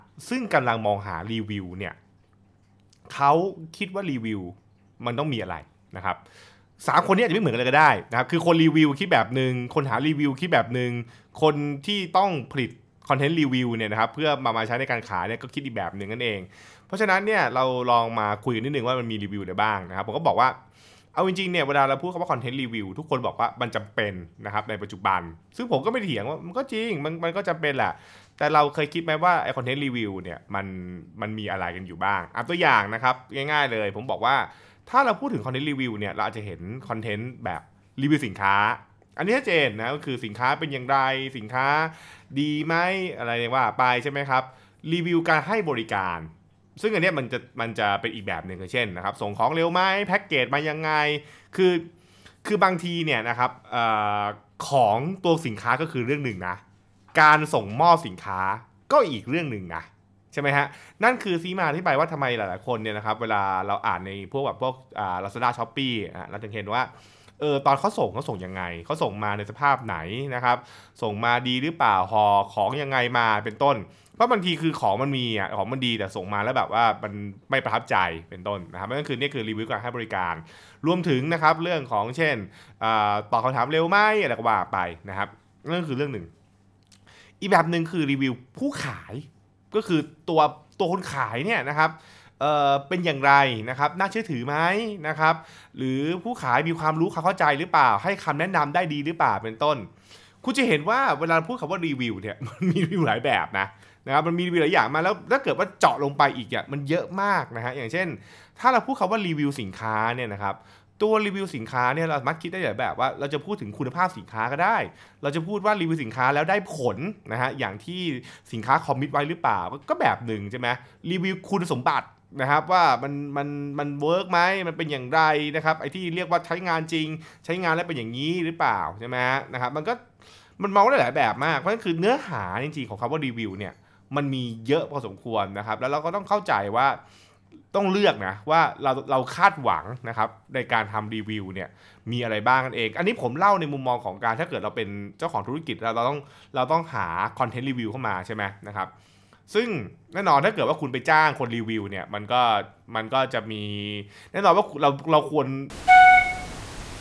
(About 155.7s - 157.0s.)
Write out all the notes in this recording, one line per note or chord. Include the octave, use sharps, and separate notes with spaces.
F#5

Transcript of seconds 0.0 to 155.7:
ซึ่งกำลังมองหารีวิวเนี่ยเขาคิดว่ารีวิวมันต้องมีอะไรนะครับสามคนนี้อาจจะไม่เหมือนกันเลยก็ได้นะครับคือคนรีวิวคิดแบบหนึ่งคนหารีวิวคิดแบบหนึ่งคนที่ต้องผลิตคอนเทนต์รีวิวเนี่ยนะครับเพื่อมามาใช้ในการขายเนี่ยก็คิดอีกแบบหนึ่งนั่นเองเพราะฉะนั้นเนี่ยเราลองมาคุยกันนิดนึงว่ามันมีรีวิวอะไรบ้างนะครับผมก็บอกว่าเอาจริงๆเนี่ยเวลาเราพูดคำว่าคอนเทนต์รีวิวทุกคนบอกว่ามันจำเป็นนะครับในปัจจุบันซึ่งผมก็ไม่เถียงว่ามันก็จริงมันมันก็จำเป็นแหละแต่เราเคยคิดไหมว่าไอคอนเทนต์รีวิวเนี่ยมันมันมีอะไรกันอยู่บ้างอะตัวอย่างนะครับง่ายๆเลย ผมบอกว่าถ้าเราพูดถึงคอนเทนต์รีวิวเนี่ยเราอาจจะเห็นคอนเทนต์แบบรีวิวสินค้าอันนี้ชัดเจนนะก็คือสินค้าเป็นอย่างไรสินค้าดีไหมอะไรว่าไปใช่ไหมครับรีวิวการให้บริการซึ่งอันนี้มันจะมันจะเป็นอีกแบบหนึ่งเช่นนะครับ ส่งของเร็วไหมแพ็กเกจมายังไงคือคือบางทีเนี่ยนะครับอของตัวสินค้าก็คือเรื่องหนึ่งนะการส่งมอบสินค้าก็อีกเรื่องหนึ่งนะใช่ไหมฮะ นั่นคือที่มาที่ไปว่าทำไมหลาย ๆ คนเนี่ยนะครับ เวลาเราอ่านในพวกแบบพวกอ่า Lazada Shopee อะเราจะเห็นว่า เออตอนเขาส่งเขาส่งยังไงเขาส่งมาในสภาพไหนนะครับส่งมาดีหรือเปล่าห่อของยังไงมาเป็นต้นเพราะบางทีคือของมันมีอะของมันดีแต่ส่งมาแล้วแบบว่ามันไม่ประทับใจเป็นต้นนะครับนั่นคือนี่คือรีวิวการให้บริการรวมถึงนะครับเรื่องของเช่นอตอบคำถามเร็วไหมอะไรก็ว่าไปนะครับนั่นคือเรื่องหนึ่งอีกแบบหนึ่งคือรีวิวผู้ขายก็คือตัวตัวคนขายเนี่ยนะครับเเป็นอย่างไรนะครับน่าเชื่อถือไหมนะครับหรือผู้ขายมีความรู้ความเข้าใจหรือเปล่า ให้คำแนะนำได้ดีหรือเปล่าเป็นต้นคุณจะเห็นว่าเวลาพูดคำว่ารีวิวเนี่ยมันมีรีวิวหลายแบบนะนะครับมันมีรีวิวหลายอย่างมาแล้วถ้าเกิดว่าเจาะลงไปอีกอะมันเยอะมากนะฮะอย่างเช่นถ้าเราพูดคำว่ารีวิวสินค้าเนี่ยนะครับตัวรีวิวสินค้าเนี่ยเราสามารถคิดได้หลายแบบว่าเราจะพูดถึงคุณภาพสินค้าก็ได้เราจะพูดว่ารีวิวสินค้าแล้วได้ผลนะฮะอย่างที่ สินค้า commit ไว้หรือเปล่าก็แบบหนึ่งใช่ไหม รีวิวคุณสมบัตินะครับว่ามันมัน มัน work ไหมมันเป็นอย่างไร นะครับไอ้ที่เรียกว่าใช้งานจริงใช้งานแล้วเป็นอย่างนี้หรือเปล่าใช่ไหมนะครับมันก็มันมองได้หลายแบบมากเพราะฉะนั้นคือเนื้อหาจริงๆของคำว่ารีวิวเนี่ยมันมีเยอะพอสมควรนะครับ แล้วเราก็ต้องเข้าใจว่าต้องเลือกนะว่าเราเราคาดหวังนะครับในการทำรีวิวเนี่ยมีอะไรบ้างกันเอง อันนี้ผมเล่าในมุมมองของการถ้าเกิดเราเป็นเจ้าของธุรกิจเราเราต้องเราต้องหาคอนเทนต์รีวิวเข้ามาใช่ไหมนะครับซึ่งแน่นอนถ้าเกิดว่าคุณไปจ้างคนรีวิวเนี่ยมันก็มันก็จะมีแน่นอนว่าเราเราควร